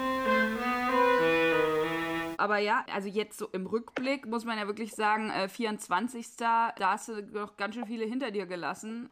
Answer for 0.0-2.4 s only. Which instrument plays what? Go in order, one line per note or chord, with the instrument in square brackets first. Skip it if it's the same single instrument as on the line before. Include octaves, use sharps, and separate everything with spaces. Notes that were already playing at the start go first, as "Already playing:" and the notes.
Already playing: [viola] C4
[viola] A3 [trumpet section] C5
[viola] B3
[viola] C4 [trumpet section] B4
[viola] E3
D#3
E3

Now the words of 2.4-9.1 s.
Aber ja, also jetzt so im Rückblick muss man ja wirklich sagen, äh, 24. Da hast du noch ganz schön viele hinter dir gelassen.